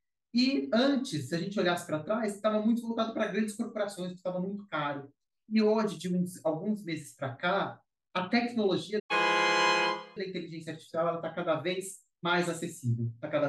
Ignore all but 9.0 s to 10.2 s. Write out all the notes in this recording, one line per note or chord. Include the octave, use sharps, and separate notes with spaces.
E3 F3 G#3 G#5 B5 C6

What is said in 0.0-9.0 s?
E antes, se a gente olhasse para trás, estava muito voltado para grandes corporações, que estava muito caro. E hoje, de uns, alguns meses para cá, a tecnologia